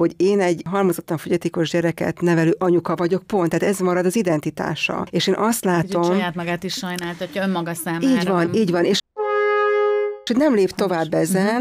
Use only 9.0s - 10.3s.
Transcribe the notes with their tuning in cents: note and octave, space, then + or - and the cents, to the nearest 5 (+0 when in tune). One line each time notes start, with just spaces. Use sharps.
G#4 +0 C5 +5